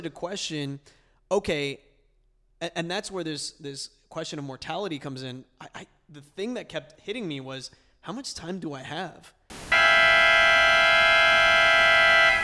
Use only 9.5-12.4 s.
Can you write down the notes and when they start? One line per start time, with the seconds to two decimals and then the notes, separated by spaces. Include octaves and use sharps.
9.72 E5 F5 G5 G#5 B5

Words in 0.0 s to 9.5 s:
to question, okay, and, and that's where this this question of mortality comes in. I, I the thing that kept hitting me was how much time do I have